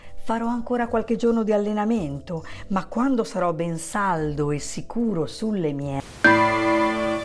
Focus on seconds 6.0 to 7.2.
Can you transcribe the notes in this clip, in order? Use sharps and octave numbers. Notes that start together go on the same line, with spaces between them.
A2 D5 B5 G6 A6 C7